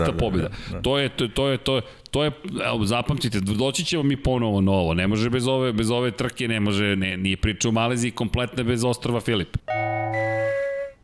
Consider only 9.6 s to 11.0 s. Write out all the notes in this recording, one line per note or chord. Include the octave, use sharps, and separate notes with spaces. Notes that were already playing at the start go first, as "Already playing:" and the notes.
A2 D#5 F#5
C#5 B6